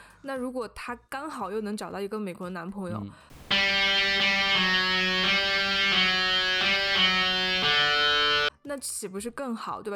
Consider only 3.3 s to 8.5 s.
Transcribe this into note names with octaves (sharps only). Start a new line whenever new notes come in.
G3
G3
F#3
G3
F#3
G3
F#3
D3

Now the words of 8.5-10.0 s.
那岂不是更好，对吧？